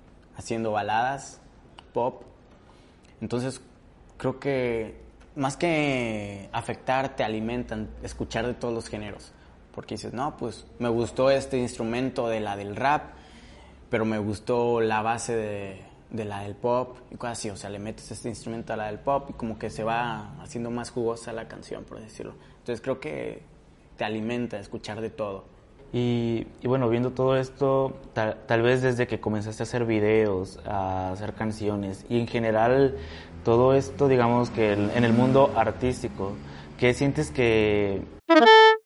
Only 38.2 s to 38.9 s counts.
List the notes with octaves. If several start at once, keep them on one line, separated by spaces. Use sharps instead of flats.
E4
D#4
A#3
A4